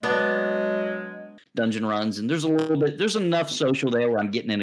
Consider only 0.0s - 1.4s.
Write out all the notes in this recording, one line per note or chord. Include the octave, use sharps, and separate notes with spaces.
F#3 G#3 B3 D4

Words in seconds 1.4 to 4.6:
dungeon runs, and there's a little bit, there's enough social there where I'm getting in